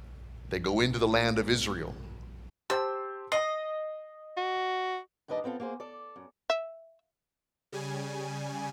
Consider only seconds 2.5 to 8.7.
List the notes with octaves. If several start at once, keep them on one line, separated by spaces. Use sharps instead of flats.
G4 C5 A5 E6
D#5 C7
F#4
G2 D#3 D4 B4 D#5 A5
B3 C4 F4 A4
A#3 F#4 G#4 C5
A4 D5
F#2
E5
C#3 G3 G#5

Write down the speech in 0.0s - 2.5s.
they go into the land of Israel.